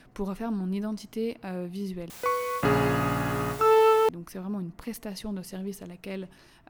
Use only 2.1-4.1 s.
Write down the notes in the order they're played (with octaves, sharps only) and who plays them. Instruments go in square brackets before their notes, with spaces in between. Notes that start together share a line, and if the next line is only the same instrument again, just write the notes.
[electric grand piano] B4 C#6
A#1 C#3 G#4
[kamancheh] A4 [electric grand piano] E6